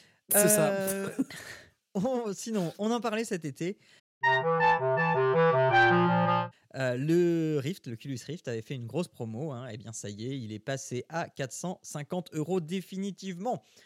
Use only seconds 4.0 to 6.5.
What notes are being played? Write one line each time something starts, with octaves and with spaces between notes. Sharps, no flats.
C3 A#5
E3
E3 A5
C3
E3 A5
C3
E3
C3
A#2 G5
F3
A#2
F3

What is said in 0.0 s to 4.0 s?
C'est ça. sinon, on en parlait cet été.